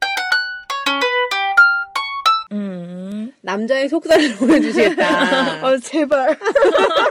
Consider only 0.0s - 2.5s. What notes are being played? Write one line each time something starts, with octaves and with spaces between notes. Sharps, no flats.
G5
F#5
F#6
C#5
C#4
B4
G4
F6
C#6
E6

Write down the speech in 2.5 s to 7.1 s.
음. 남자의 속살을 보여주시겠다. 아, 제발.